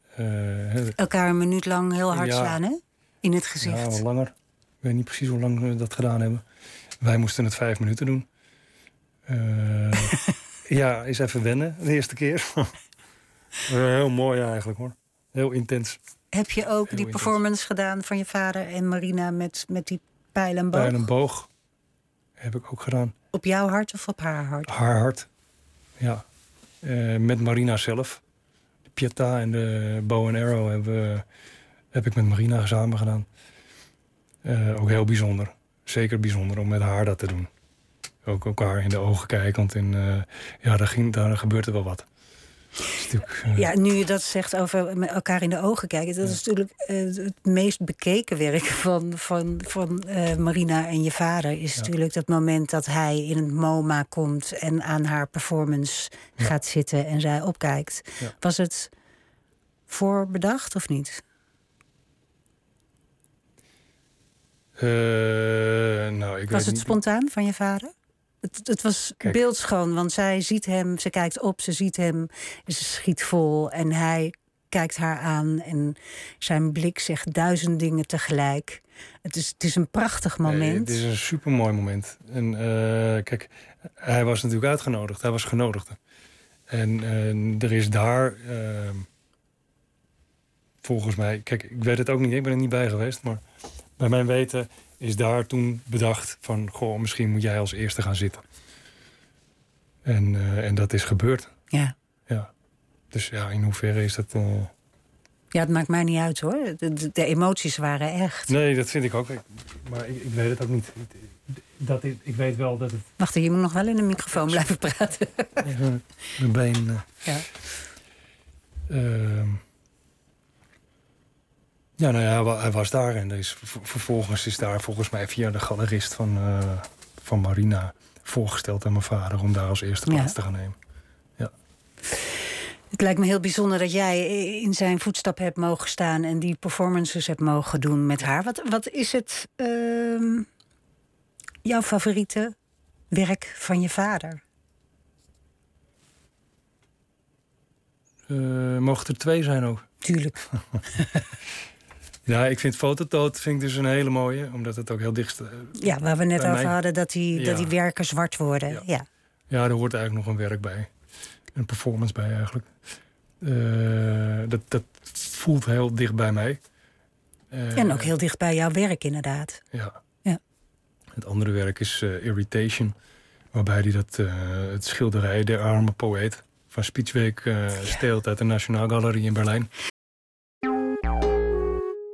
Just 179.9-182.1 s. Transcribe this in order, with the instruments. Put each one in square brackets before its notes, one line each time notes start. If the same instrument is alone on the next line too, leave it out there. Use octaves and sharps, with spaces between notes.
[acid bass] C4 [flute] G#4
[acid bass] A#1 [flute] G5
[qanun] G#4
[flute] F#4